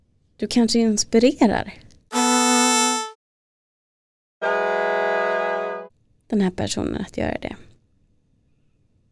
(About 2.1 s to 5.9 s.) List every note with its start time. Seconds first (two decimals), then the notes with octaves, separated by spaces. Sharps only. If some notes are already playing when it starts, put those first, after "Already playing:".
2.14 B3 A4
4.42 F#3 G#3 G#4 B4 E5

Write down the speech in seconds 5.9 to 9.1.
den här personen att göra det?